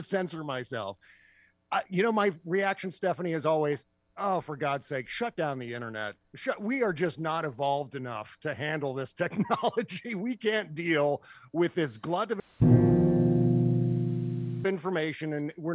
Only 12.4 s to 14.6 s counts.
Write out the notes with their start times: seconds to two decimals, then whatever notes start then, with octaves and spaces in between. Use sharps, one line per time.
12.62 B2 D#3 F3